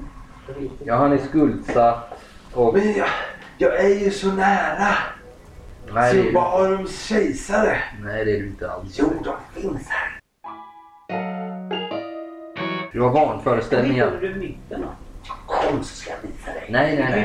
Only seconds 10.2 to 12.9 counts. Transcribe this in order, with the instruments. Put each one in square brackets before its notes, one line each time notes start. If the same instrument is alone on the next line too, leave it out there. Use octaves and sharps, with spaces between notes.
[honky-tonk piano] G#5 B5 D6
[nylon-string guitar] F#3 D#5 [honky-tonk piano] A4 F5 F#5
[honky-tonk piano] G#4 A#4 F7
[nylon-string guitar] E4 F4 D5 [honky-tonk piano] D#5
[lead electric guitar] F#2 C#5 [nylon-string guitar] E3 F#3 G3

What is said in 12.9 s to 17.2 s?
Du har vanföreställningar. Hittar du mitten då? Kom så ska jag visa dig. Nej, nej, Jag kan nej.